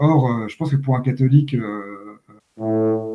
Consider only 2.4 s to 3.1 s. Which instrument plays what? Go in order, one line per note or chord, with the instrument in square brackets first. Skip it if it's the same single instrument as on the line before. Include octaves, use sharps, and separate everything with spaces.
[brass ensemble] A2